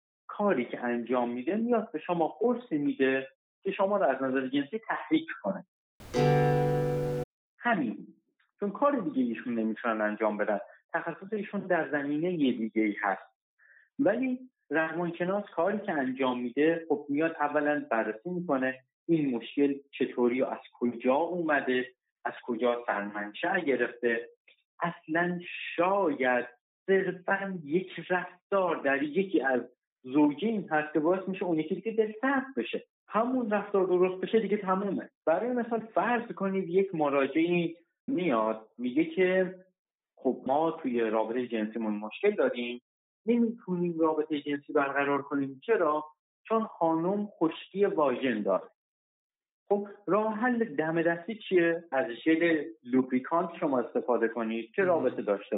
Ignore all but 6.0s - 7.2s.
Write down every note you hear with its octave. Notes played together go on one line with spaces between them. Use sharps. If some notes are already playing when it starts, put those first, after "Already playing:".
B2 D3 G3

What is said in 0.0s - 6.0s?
کاری که انجام میده میاد به شما قرصی میده که شما رو از نظر جنسی تحریک کنه.